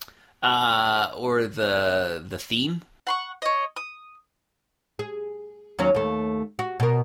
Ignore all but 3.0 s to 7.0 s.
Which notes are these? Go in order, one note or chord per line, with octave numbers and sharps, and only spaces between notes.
F#5 C6 C#6
C#5 D#5
D#6
G#4
D#2 F#3 C#4
D#2 A3
F#4
B2 A#4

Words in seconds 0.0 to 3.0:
uh, or the the theme,